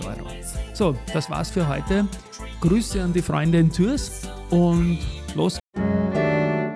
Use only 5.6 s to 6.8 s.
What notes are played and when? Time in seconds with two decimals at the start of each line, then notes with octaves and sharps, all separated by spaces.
5.76 C2 F#2 F#3 G#3 F#4
6.15 D#3 A3 D4 G4 E5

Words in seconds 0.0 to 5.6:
Euro. So, das war's für heute. Grüße an die Freunde in Zürs und los